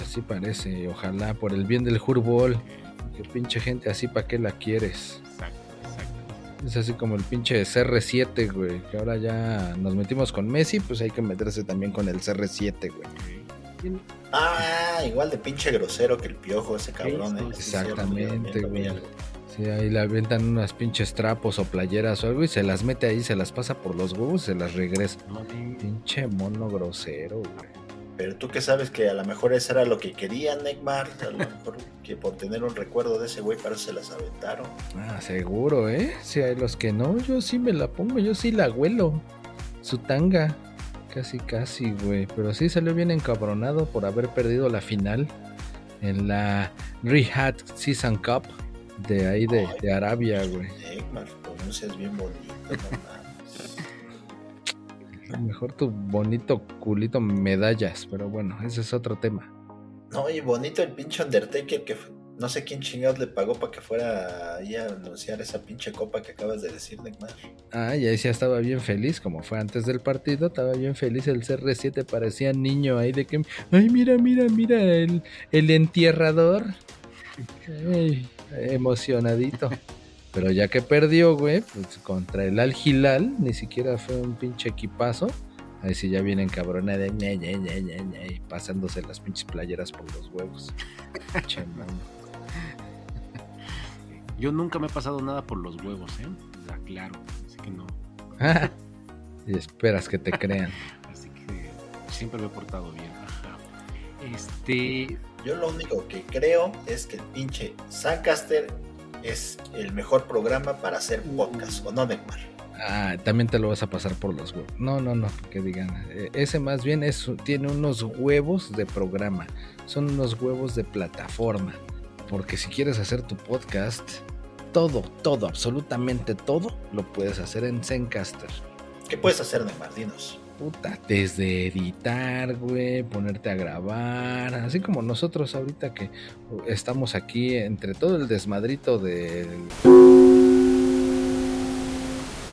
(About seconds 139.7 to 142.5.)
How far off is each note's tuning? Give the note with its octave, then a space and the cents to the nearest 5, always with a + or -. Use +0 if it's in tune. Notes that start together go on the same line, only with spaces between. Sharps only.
C4 +0 F#4 -10